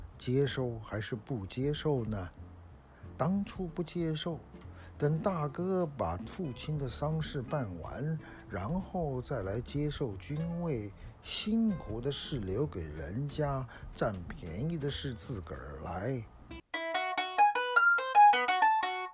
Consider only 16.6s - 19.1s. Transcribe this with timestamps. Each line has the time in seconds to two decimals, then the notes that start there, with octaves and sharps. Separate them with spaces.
16.74 E4
16.94 F#4
17.18 F#4
17.38 G#5
17.55 B4
17.76 F6
17.98 C5
18.15 G#5
18.33 B3
18.48 F#4
18.62 A5
18.83 F#4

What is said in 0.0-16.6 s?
接受还是不接受呢？当初不接受，等大哥把父亲的丧事办完，然后再来接受君位，辛苦的事留给人家，占便宜的事自个儿来。